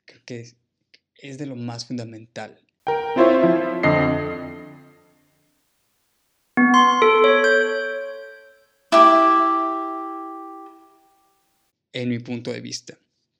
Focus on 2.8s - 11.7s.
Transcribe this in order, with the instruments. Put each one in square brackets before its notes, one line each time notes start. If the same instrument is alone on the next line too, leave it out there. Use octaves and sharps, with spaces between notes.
[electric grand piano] A#4 G5
C4 E4 F4 C5 C#5 E5
F3 E4 E5
F2 D3 D#5 C7
[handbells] B3
C6
A4
C#5
G6
[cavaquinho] E4 G4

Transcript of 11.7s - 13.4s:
en mi punto de vista.